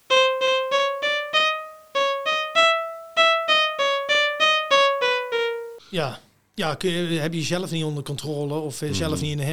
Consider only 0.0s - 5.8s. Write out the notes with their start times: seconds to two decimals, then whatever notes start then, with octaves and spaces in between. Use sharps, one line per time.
0.11 C5
0.41 C5
0.72 C#5
1.03 D5
1.33 D#5
1.95 C#5
2.26 D#5
2.56 E5
3.17 E5
3.48 D#5
3.79 C#5
4.09 D5
4.40 D#5
4.71 C#5
5.02 B4
5.32 A#4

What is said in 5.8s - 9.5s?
Ja, ja kun je, heb je jezelf niet onder controle of mm zelf niet in de